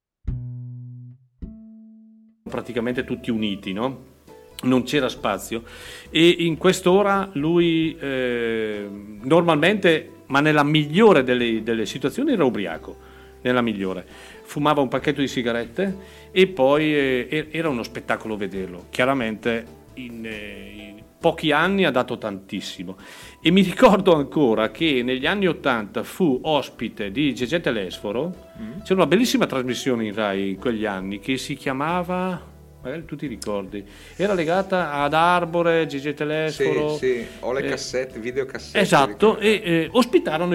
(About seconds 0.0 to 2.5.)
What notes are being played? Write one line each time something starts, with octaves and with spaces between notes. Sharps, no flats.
B2
A3